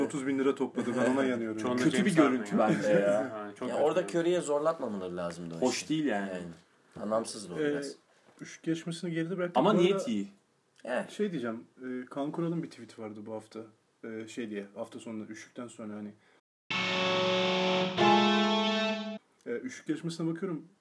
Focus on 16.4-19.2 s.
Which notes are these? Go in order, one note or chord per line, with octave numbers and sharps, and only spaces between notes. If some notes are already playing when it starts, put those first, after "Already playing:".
F#3 A4
G#3 A3 F4 A4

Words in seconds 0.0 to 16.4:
130 bin lira topladı. Ben ona yanıyorum. Kötü bir görüntü bence ya. Yani çok Ya kötü orada. Curry'e zorlatmamaları lazımdı Hoş işi. değil yani. Yani. Anlamsızdı o Ee, biraz. Üçlük yarışmasını geride bıraktık. Ama niyet iyi. Evet. Şey diyeceğim. E, Kaan Kural'ın bir tweet vardı bu hafta. E, şey diye hafta sonunda üçlükten sonra hani.